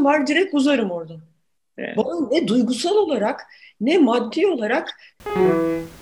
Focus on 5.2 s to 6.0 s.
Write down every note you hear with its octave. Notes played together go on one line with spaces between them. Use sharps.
G#4
F#3
E3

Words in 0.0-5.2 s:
var direkt uzarım oradan. Evet. Bana ne duygusal olarak ne maddi olarak